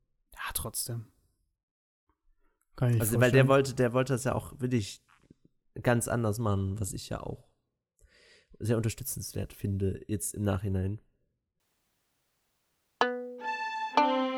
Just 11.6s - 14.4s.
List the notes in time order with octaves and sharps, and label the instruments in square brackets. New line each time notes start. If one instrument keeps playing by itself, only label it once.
[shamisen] B3
[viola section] A5
[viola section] C4 [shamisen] D4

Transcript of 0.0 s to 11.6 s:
Ja, trotzdem. Kann ich Also, weil der vorstellen. wollte, der wollte das ja auch wirklich ganz anders machen, was ich ja auch sehr unterstützenswert finde, jetzt im Nachhinein.